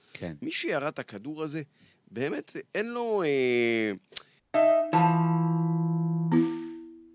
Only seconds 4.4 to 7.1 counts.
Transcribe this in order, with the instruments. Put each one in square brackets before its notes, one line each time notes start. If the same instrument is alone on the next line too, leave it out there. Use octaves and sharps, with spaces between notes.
[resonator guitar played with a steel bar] D#4 E5
[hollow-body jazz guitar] E3 [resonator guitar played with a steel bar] F3
[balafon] B3 E4